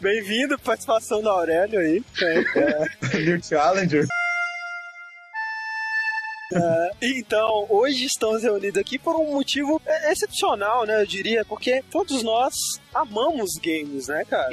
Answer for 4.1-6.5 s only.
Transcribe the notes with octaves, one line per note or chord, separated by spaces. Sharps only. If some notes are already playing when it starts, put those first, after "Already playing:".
Already playing: F5
A5